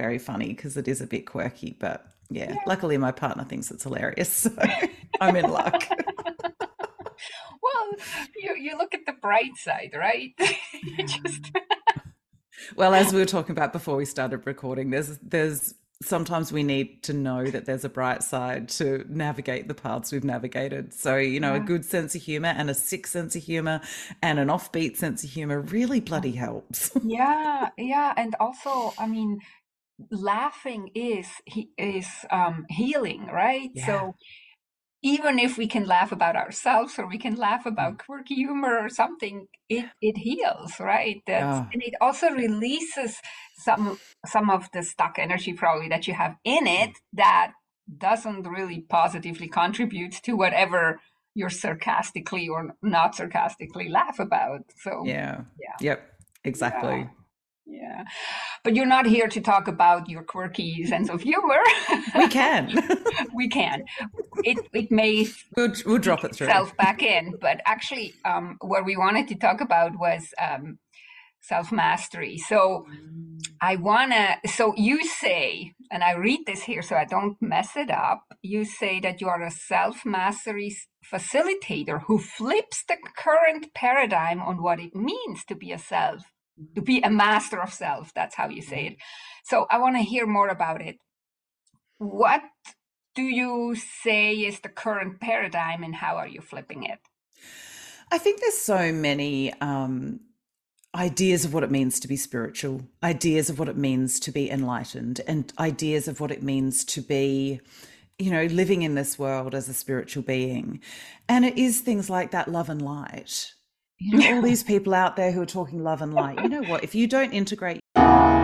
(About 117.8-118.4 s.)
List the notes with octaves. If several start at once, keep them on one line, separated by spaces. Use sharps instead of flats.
D#2 C#3 E3 F#5